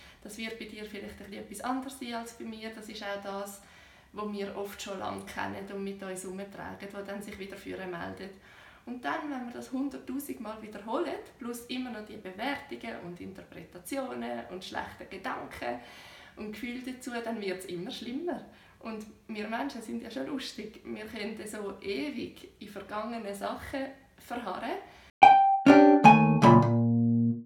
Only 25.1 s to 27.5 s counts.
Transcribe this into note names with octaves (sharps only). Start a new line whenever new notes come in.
G5
C#4 D4 G4
D#2 A3 G#5
C#2 F#2 A#2 B5
A#2